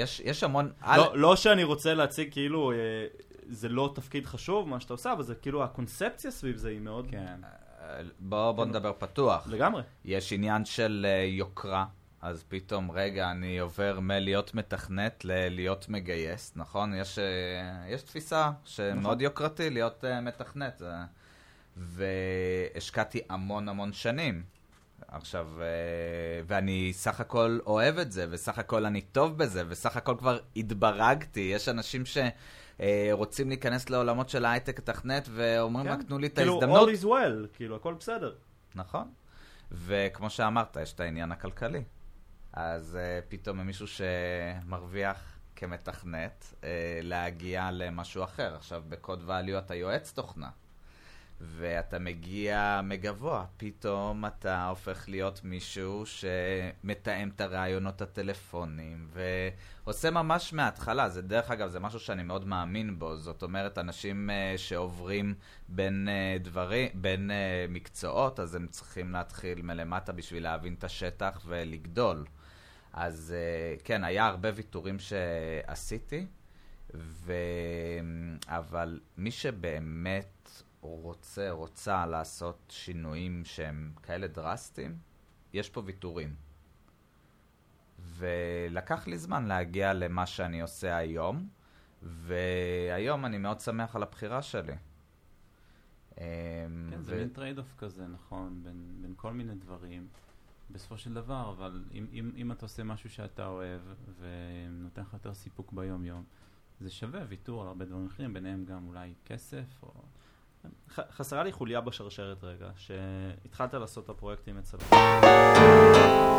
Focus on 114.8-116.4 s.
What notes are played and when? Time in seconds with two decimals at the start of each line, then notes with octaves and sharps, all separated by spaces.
114.92 A2 G4 A4 A#4 C6 C#6
115.23 A#3 F#4 G#4 C#5 D5
115.55 G2 D#3 A3
115.94 G#3 C4 E4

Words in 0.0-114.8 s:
יש המון... לא, לא שאני רוצה להציג כאילו אה, זה לא תפקיד חשוב, מה שאתה עושה, אבל זה כאילו הקונספציה סביב זה היא מאוד... כן. בוא, בוא כן. נדבר פתוח. לגמרי. יש עניין של uh, יוקרה, אז פתאום, רגע, אני עובר מלהיות מתכנת ללהיות מגייס, נכון? יש, uh, יש תפיסה שמאוד נכון. יוקרתי להיות uh, מתכנת. Uh, והשקעתי המון המון שנים. עכשיו, ואני סך הכל אוהב את זה, וסך הכל אני טוב בזה, וסך הכל כבר התברגתי. יש אנשים ש... אה, רוצים להיכנס לעולמות של ההייטק, תכנת, ואומרים, רק תנו לי את ההזדמנות. כאילו, all is well, כאילו, הכל בסדר. נכון. וכמו שאמרת, יש את העניין הכלכלי. אז uh, פתאום מישהו שמרוויח כמתכנת, uh, להגיע למשהו אחר. עכשיו, בקוד value אתה יועץ תוכנה. ואתה מגיע מגבוה, פתאום אתה הופך להיות מישהו שמתאם את הרעיונות הטלפונים, ועושה ממש מההתחלה, זה דרך אגב, זה משהו שאני מאוד מאמין בו, זאת אומרת, אנשים uh, שעוברים בין uh, דברים, בין uh, מקצועות, אז הם צריכים להתחיל מלמטה בשביל להבין את השטח ולגדול. אז uh, כן, היה הרבה ויתורים שעשיתי, ו... אבל מי שבאמת רוצה, רוצה לעשות שינויים שהם כאלה דרסטיים, יש פה ויתורים. ולקח לי זמן להגיע למה שאני עושה היום, והיום אני מאוד שמח על הבחירה שלי. כן, ו... זה מין trade-off כזה, נכון, בין, בין כל מיני דברים. בסופו של דבר, אבל אם, אם, אם אתה עושה משהו שאתה אוהב ונותן לך יותר סיפוק ביום-יום, זה שווה ויתור על הרבה דברים אחרים, ביניהם גם אולי כסף או... ח- חסרה לי חוליה בשרשרת רגע, שהתחלת לעשות את הפרויקטים אצל